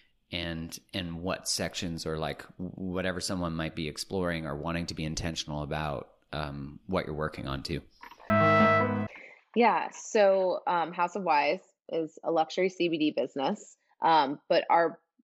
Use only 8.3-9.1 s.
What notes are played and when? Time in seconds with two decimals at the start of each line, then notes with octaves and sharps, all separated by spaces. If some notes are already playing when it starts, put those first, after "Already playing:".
Already playing: G#2 E5
8.40 D#3
8.60 G#2
8.80 B3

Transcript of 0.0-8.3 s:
and and what sections or like whatever someone might be exploring or wanting to be intentional about um, what you're working on too.